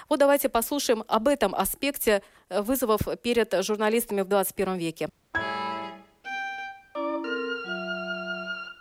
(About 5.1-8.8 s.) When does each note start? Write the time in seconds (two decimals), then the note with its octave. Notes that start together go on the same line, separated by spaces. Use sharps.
5.35 A2 G3 E4 G#4 G#6
6.25 G5
6.95 C#4 E4 D5 A#5
7.24 C4 A4 A#4 F6
7.64 F#3 F4 E5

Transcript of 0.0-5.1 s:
Вот давайте послушаем об этом аспекте э, вызовов перед журналистами в 21 веке.